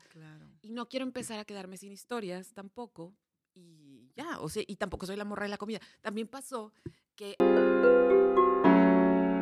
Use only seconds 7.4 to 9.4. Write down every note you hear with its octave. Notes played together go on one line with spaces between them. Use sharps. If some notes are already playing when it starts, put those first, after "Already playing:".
Already playing: G3 C4 F4 G#4
C5
B4
G4
F#4
F#3 A3 C#4 F4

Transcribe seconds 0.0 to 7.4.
Claro. y no quiero empezar a quedarme sin historias tampoco. Y ya, o sea, y tampoco soy la morra de la comida. También pasó que